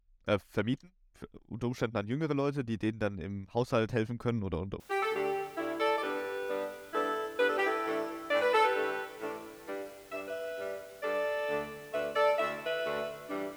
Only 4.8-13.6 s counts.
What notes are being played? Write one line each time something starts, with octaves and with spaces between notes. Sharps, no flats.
G4
A4
D2 D3 A3 D4 G4
D2 D3 A3 D4 E4
A4 D5
D5
G2 G3 B3 D4 G4 B4
G2 G3 B3 D4
G2 G3 B3 D4 E4 A4
G2 G3 B3 D4 B4
A4
G4
E4 A4
A2 E3 A3 D4
A2 E3 A3 D4 D5
B4
A4
G4 B4
A2 E3 A3 D4
A2 E3 A3 D4
G2 G3 D4
G2 G3 D4 E5
B4 E5
G2 G3 D4
G2 G3 D4 A4 D5
D2 D3 A3 D4
D2 D3 A3 D4 B4 E5
A4 D5
D2 D3 A3 D4 E5
B4 E5
D2 D3 A3 D4
G2 E3 G3 D4